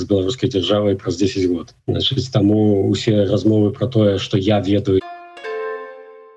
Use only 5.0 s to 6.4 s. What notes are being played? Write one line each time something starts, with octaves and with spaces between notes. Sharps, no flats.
F4
C#5
C4 A4 C5